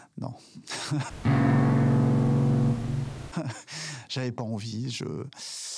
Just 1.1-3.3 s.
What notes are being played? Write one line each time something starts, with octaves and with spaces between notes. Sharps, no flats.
A#2 C#3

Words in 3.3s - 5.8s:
j'avais pas envie, je